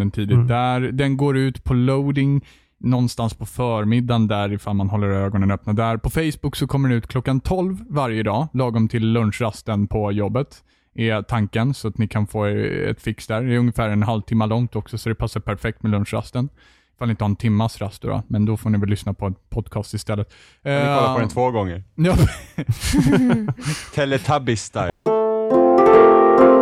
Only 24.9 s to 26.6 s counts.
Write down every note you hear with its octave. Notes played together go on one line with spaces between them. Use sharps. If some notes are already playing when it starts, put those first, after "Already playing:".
A3 A4
C4 F4
G4
A4
A3 A#4
C4 F4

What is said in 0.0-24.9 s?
den tidigt Mm. där. Den går ut på loading någonstans på förmiddagen där ifall man håller ögonen öppna där. På Facebook så kommer den ut klockan 12 varje dag, lagom till lunchrasten på jobbet. Är tanken, så att ni kan få ett fix där. Det är ungefär en halvtimme långt också, så det passar perfekt med lunchrasten. Ifall ni inte har en timmas rast då, men då får ni väl lyssna på en podcast istället. Ni kollar på Eh, den två gånger. Ja, Teletubbies-style.